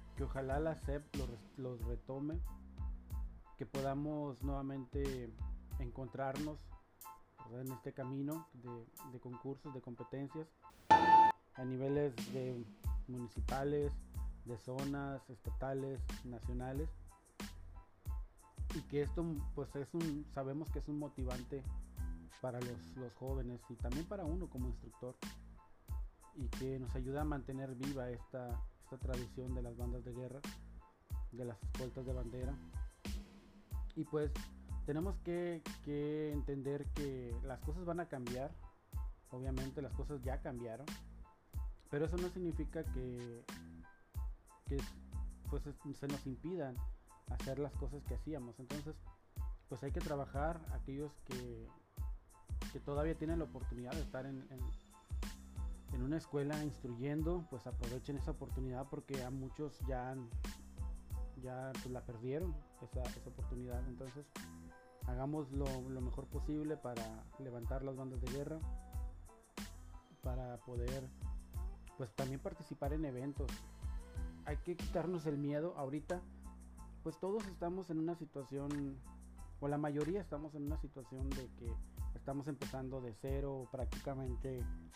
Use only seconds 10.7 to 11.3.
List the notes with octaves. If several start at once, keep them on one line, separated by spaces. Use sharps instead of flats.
A5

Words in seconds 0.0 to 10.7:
que ojalá la SEP los, retome, que podamos nuevamente encontrarnos en este camino de, de concursos, de competencias